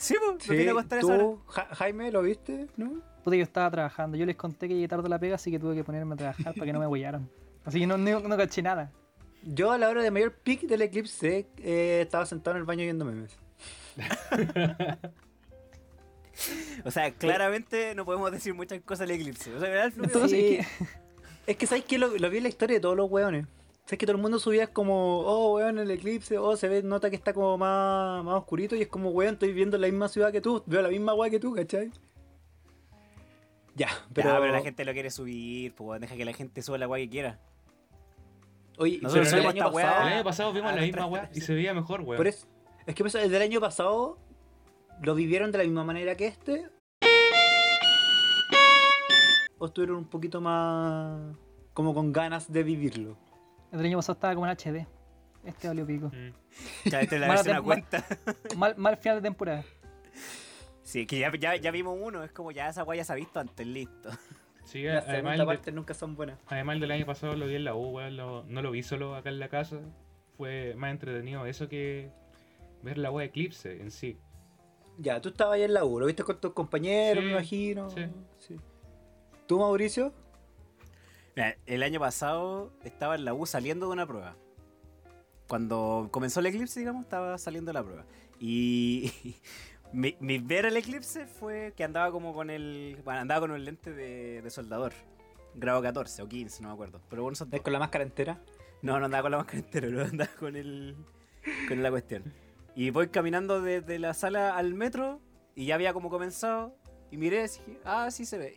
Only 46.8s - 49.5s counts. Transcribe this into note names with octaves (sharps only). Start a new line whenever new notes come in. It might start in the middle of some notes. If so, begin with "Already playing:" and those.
A#4
F5
F#6
C#5
A6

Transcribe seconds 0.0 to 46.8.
Sí, pues, me vine a acostar esa hora. ¿Tú, Ja- Jaime, lo viste? ¿No? Puta, yo estaba trabajando. Yo les conté que llegué tarde a la pega, así que tuve que ponerme a trabajar para que no me huellaran. Así que no, no, no caché nada. Yo a la hora de mayor pic del eclipse eh, estaba sentado en el baño viendo memes. O sea, claramente no podemos decir muchas cosas del eclipse. O sea, ¿verdad? Entonces, Sí. es Es que sabes que lo, lo vi en la historia de todos los weones. Sabes que todo el mundo subía como, oh weón, el eclipse, oh se ve, nota que está como más, más oscurito y es como weón, estoy viendo la misma ciudad que tú, veo la misma weá que tú, ¿cachai? Ya, Pero, pero, pero la gente lo quiere subir, pues deja que la gente suba la weá que quiera. Oye, Nosotros pero el año weá. pasado- El año pasado vimos Ah, la misma wea y se veía mejor, weón. Por eso- es que pues, el del año pasado, ¿lo vivieron de la misma manera que este?